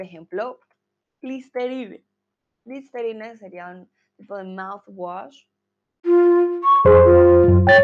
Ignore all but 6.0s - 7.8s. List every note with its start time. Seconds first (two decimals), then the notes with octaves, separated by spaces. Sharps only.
6.05 F4
6.64 C#6
6.85 F2 G#4 C5
7.05 F4
7.48 F#2
7.67 C#5 G5 A6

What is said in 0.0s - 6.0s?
ejemplo, Listerine. Listerine sería un tipo de mouthwash.